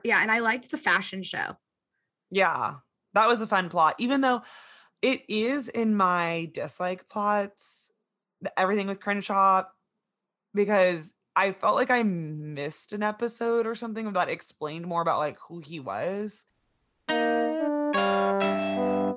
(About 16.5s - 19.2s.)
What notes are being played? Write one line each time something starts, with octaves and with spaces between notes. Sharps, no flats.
A#3 D#4
D4
G3 C#5 F5
G2 E5
B3